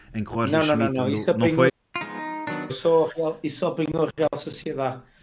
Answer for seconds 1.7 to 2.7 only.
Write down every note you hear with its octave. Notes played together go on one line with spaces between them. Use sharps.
F4
F3 G#3 B3 D#4
D#3 F#3 B3 D4